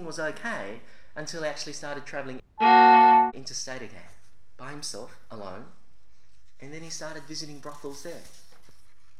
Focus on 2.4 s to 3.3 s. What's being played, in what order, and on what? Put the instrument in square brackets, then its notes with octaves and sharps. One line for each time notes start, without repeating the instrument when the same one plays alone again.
[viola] A#3 F#4 [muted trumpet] A5